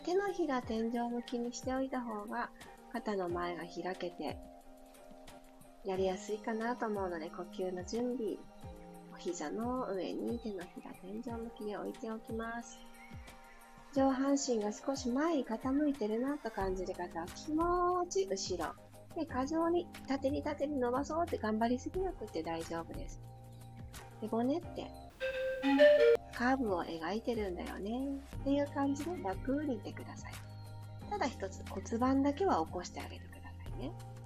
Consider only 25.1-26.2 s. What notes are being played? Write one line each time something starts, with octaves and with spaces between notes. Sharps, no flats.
C5
C5
C#4
D5
A#4